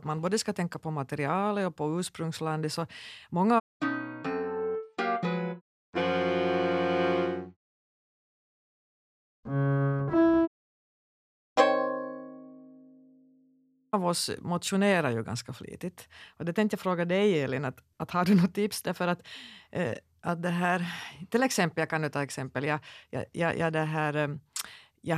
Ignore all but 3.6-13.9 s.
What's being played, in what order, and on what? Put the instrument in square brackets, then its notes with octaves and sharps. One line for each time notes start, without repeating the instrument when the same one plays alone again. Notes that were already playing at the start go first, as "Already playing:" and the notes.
[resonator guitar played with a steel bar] B2 C#4 D#4
[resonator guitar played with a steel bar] F#2 C4 [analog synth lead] A4
[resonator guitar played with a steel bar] F#3 A#3 G4 [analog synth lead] F5
[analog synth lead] F3 [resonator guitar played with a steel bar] F#3 G#3 B4
[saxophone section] F#2 F3 F4 F#4
[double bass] C#3
E4
[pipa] D#3 C4 C5 C#5